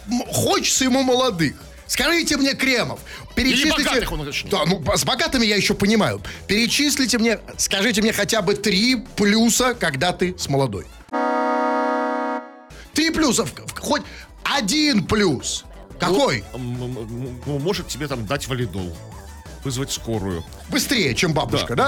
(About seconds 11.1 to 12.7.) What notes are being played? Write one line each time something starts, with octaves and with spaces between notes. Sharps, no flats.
B3 C#4 D#4